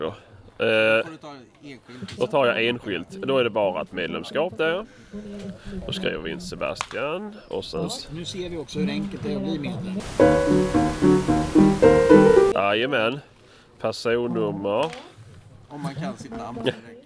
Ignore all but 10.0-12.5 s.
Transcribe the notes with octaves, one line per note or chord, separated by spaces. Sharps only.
D#2 B4 C#5
D3 F#3
D#2
D3 F#3
D#2
D#3 G3
D#2 A#4 C5
D#3 G3 A4 B4
A#4
G4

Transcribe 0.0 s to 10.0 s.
Eh, Då. Då tar jag enskilt. Då är det bara ett medlemskap där. Då skriver vi in Sebastian. Och sen... Nu ser vi också hur enkelt det är att bli medlem.